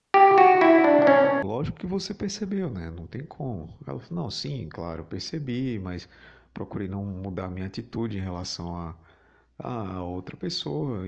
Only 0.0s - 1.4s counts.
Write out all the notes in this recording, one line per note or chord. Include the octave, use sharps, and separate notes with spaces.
G4
F#4
E4
D4
D4
C#4